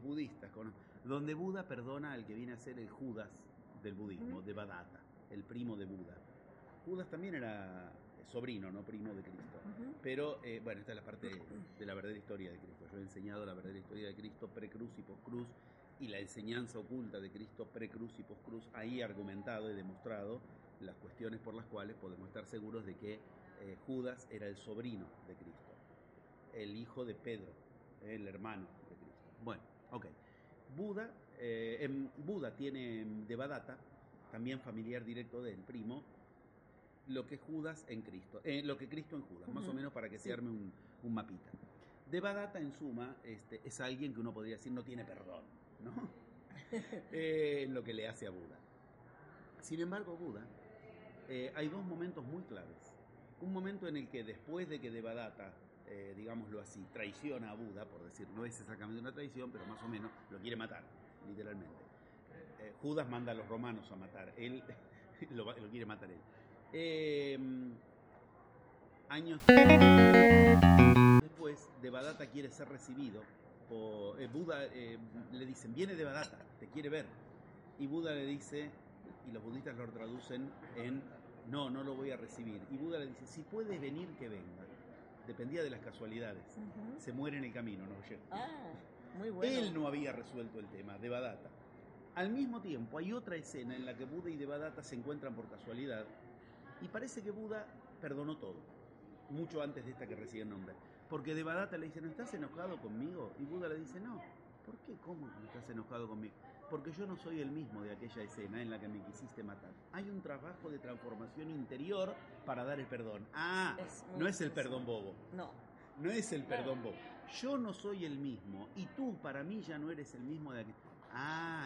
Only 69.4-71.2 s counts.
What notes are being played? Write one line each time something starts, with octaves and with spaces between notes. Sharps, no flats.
B3
C#4
F#2 D#4
F#3 C#4
A#3
A#3
F2
F2
F2
B2
B2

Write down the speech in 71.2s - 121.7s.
después, Devadatta quiere ser recibido. Por, Buda le dicen, viene Devadatta, te quiere ver. Y Buda le dice, y los budistas lo traducen en, no, no lo voy a recibir. Y Buda le dice, si puede venir, que venga. Dependía de las casualidades. Se muere en el camino, no llega. Ah, muy bueno. Él no había resuelto el tema, Devadatta. Al mismo tiempo, hay otra escena en la que Buda y Devadatta se encuentran por casualidad y parece que Buda perdonó todo, mucho antes de esta que recién nombre. Porque Devadatta le dice, ¿no estás enojado conmigo? Y Buda le dice, no. ¿Por qué? ¿Cómo no estás enojado conmigo? Porque yo no soy el mismo de aquella escena en la que me quisiste matar. Hay un trabajo de transformación interior para dar el perdón. Ah, Es no es el perdón bobo. No, No es el perdón bobo. Yo no soy el mismo y tú para mí ya no eres el mismo de aquel. Ah,